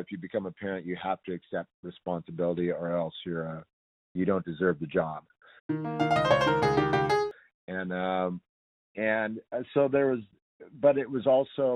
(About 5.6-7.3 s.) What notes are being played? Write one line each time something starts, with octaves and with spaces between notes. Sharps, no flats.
D#3
A#3
D#3 F5
F5
C#2 D#5
C5
C#2 C#5
C5
D#3 A#4
C#2 G#4
D#3 G4
C#2 G4
G#4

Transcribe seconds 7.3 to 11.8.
And um, and uh, so there was, but it was also